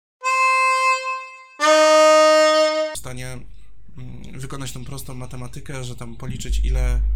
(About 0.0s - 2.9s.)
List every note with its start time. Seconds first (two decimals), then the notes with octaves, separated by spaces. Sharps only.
0.24 C5
1.62 D#4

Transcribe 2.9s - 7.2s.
w stanie mm, wykonać tą prostą matematykę, że tam policzyć ile